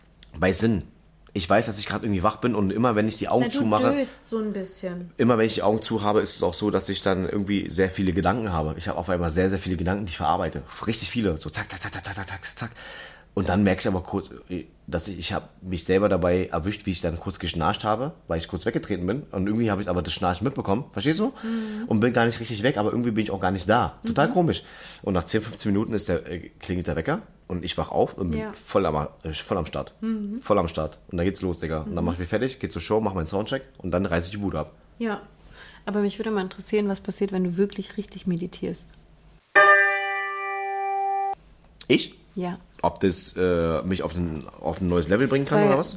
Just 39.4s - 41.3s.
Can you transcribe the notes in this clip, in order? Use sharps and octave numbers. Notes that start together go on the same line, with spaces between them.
G4 D5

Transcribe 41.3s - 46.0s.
Ich? Ja. Ob das äh, mich auf ein, auf ein neues Level bringen kann Weil oder was?